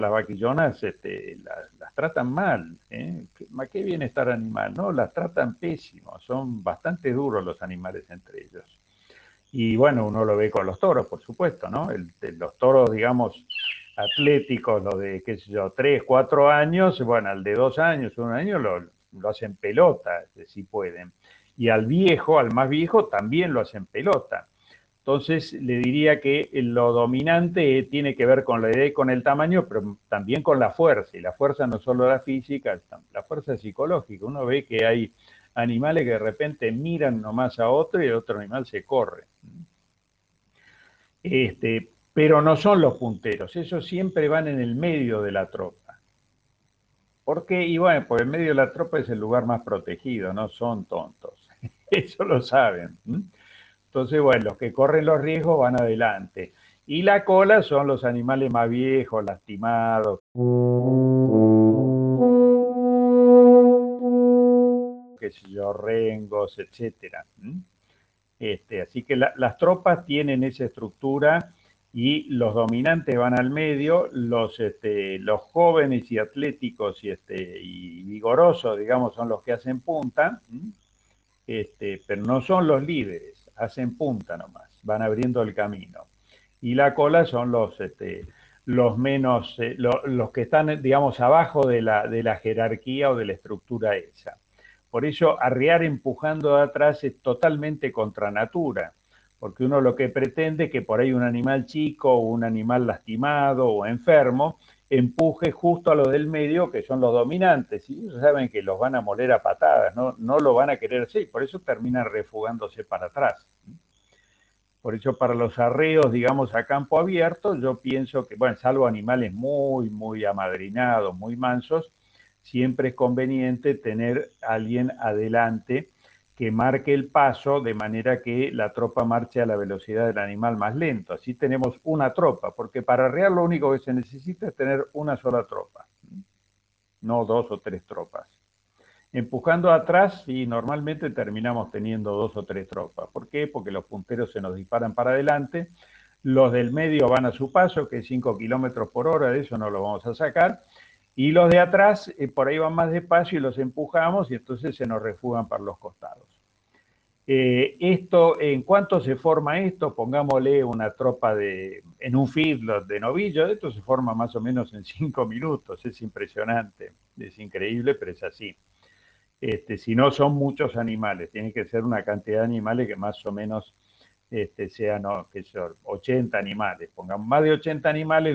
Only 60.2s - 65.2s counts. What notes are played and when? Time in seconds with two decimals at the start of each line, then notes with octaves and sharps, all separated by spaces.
60.37 B2
60.82 C3
61.28 A2
61.73 C3
62.18 B3
62.64 B3
64.01 B3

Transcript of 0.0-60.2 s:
las vaquillonas este, las, tratan mal. ¿eh? ¿Qué bienestar animal? No, las tratan pésimo. Son bastante duros los animales entre ellos. Y bueno, uno lo ve con los toros, por supuesto, ¿no? los toros, digamos, atléticos, los de, qué sé yo, tres, cuatro años, bueno, al de dos años, un año, lo, lo hacen pelota, si pueden y al viejo, al más viejo, también lo hacen pelota. Entonces le diría que lo dominante tiene que ver con la idea y con el tamaño, pero también con la fuerza. Y la fuerza no solo la física, la fuerza psicológica. Uno ve que hay animales que de repente miran nomás a otro y el otro animal se corre. Este, pero no son los punteros, esos siempre van en el medio de la tropa. ¿Por qué? Y bueno, pues el medio de la tropa es el lugar más protegido, no son tontos. Eso lo saben. Entonces, bueno, los que corren los riesgos van adelante. Y la cola son los animales más viejos, lastimados,